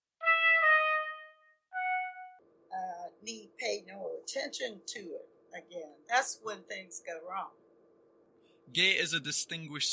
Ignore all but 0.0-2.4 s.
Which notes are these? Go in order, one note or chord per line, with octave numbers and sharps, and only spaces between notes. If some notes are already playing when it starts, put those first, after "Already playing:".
E5
D#5
F#5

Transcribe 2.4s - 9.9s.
uh, need pay no attention to it again. That's when things go wrong. Gay is a distinguished